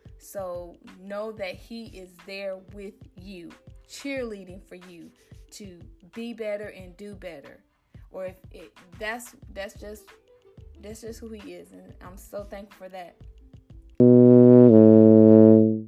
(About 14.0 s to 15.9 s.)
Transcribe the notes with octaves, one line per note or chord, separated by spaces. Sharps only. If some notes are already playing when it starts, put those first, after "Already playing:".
Already playing: B2
A2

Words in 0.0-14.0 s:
So know that He is there with you, cheerleading for you to be better and do better. Or if it that's that's just that's just who He is, and I'm so thankful for that.